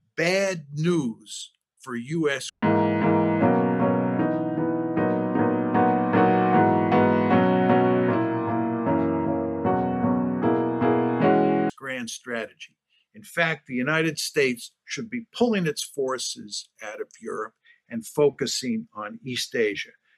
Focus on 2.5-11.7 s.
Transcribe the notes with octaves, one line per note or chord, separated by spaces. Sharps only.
G#2 E3 A#3
G#2 E3 A#3
B2 F#3 A#3 C#4
B2 F#3 A#3 C#4
E3 B3 D#4
E3 B3 D#4
A#2 F#3 B3 D#4
A#2 F#3 B3 D#4
A#2 F#3 B3 D#4 F#4
A#2 F#3 B3 D#4 F#4
G#2 E3 B3 F#4
G#2 E3 B3 F#4
B2 F#3 C#4 F#4
B2 F#3 C#4 F#4
A#2 A#3 E4
A#2 A#3 E4
F#2 E3 A#3 C#4
F#2 E3 A#3 C#4
E2 B2 F#3 C#4 F#4
E2 B2 F#3 C#4 F#4
B2 A#3 E4 G#4
B2 A#3 E4 G#4
E3 G#3 C#4 F#4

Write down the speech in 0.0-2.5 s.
bad news for U.S.